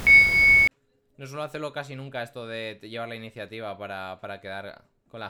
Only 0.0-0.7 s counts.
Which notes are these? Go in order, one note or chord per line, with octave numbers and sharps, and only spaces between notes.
C#7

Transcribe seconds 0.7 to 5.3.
No suelo hacerlo casi nunca esto de llevar la iniciativa para, para quedar con la